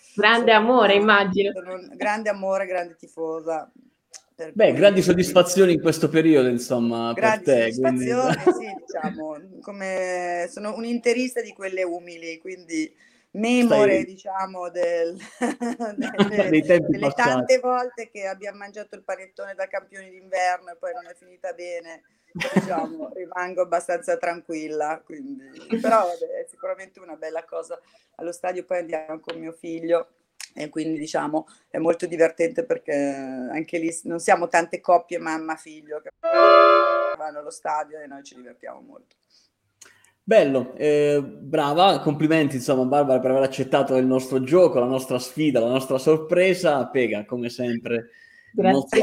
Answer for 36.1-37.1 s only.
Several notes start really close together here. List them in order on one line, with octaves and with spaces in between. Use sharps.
E5 C#5 F4 D5 G#4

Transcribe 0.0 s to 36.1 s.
Grande sono, amore, immagino. grande amore, grande tifosa. Beh, grandi soddisfazioni in questo periodo, insomma, grandi per te. soddisfazioni, quindi... sì, diciamo, come sono un interista di quelle umili, quindi memore, Stai... diciamo, del, delle, delle tante volte che abbiamo mangiato il panettone da campioni d'inverno e poi non è finita bene. Diciamo, rimango abbastanza tranquilla, quindi, però vabbè, è sicuramente una bella cosa. Allo stadio poi andiamo con mio figlio e quindi diciamo è molto divertente perché anche lì non siamo tante coppie mamma-figlio che